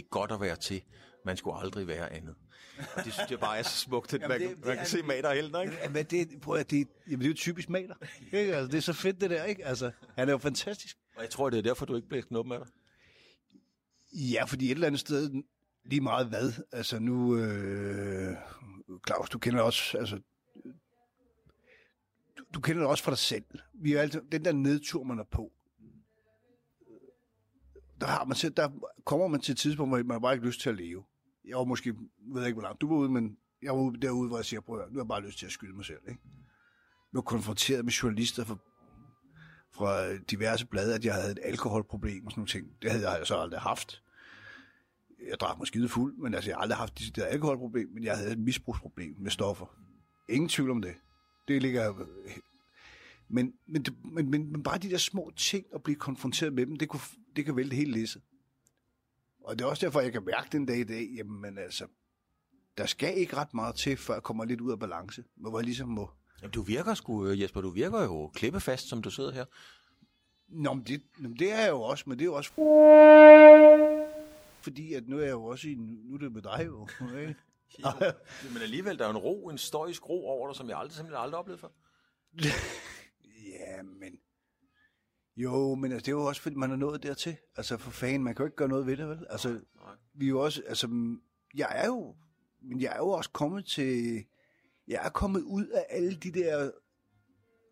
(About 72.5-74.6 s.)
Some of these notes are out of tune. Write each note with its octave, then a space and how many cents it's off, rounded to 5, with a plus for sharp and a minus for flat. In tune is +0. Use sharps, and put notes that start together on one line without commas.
D#4 -35